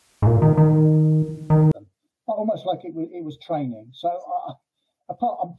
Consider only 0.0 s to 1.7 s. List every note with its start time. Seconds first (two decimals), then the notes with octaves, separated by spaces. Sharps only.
0.22 G#2
0.26 A#2
0.42 D#3
0.57 D#3
1.50 D#3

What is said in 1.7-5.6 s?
them. Almost like it was, it was training. So, uh, apart,